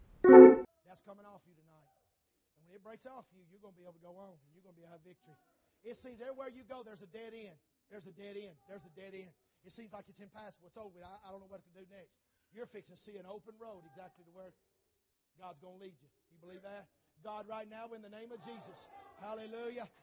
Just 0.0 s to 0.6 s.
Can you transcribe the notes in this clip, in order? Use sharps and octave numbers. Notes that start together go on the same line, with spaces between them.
C4 F#4 A4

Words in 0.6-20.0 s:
That's coming off you tonight. And when it breaks off you, you're going to be able to go on and you're going to be to have victory. It seems everywhere you go, there's a dead end. There's a dead end. There's a dead end. It seems like it's impassable. It's over. I, I don't know what to do next. You're fixing to see an open road exactly to where God's going to lead you. You believe that? God, right now, in the name of Jesus. Hallelujah.